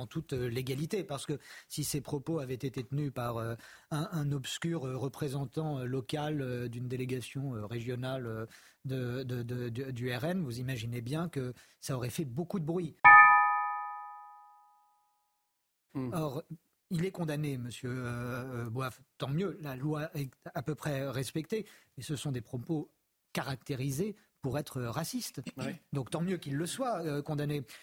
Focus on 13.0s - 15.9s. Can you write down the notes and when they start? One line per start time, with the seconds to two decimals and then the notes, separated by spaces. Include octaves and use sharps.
13.04 G#5 B5 D#6 A6 C#7 D7